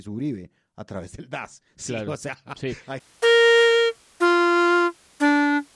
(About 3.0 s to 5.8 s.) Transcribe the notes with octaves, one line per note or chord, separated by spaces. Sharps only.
A#4
F4
D4